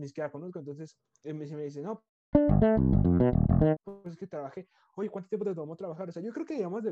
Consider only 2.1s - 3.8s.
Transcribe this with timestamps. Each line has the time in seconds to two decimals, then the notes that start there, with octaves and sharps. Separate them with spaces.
2.35 D4
2.49 G1
2.62 A3
2.77 C2
2.93 G1
3.05 F2
3.20 B2
3.33 D#1
3.49 F1
3.61 D#3